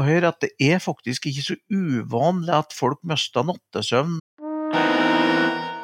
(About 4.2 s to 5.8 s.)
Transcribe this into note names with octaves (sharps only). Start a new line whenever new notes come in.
D#4
E3 B3 C4 A#4